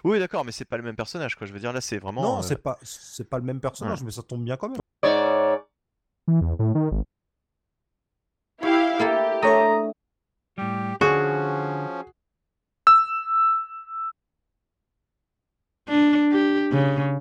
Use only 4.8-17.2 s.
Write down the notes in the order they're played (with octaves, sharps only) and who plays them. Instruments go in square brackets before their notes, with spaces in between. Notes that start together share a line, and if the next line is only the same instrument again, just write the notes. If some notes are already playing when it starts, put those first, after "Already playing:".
[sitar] G#2 C#5 D5
[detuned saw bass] E3
E2
A2
D#3
G#1
[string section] E4 G4 F5 [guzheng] C#5
[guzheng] A#3 E4 A4 [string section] G4
[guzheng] A3 D4 [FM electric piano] A4 C#5 D#6 [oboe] A#5
[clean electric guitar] A2 G3 [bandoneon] G4
[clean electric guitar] D3 [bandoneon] F3 C#4 [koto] F#4 [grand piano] G#4
[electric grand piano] E6
[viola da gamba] D4
G4
C#3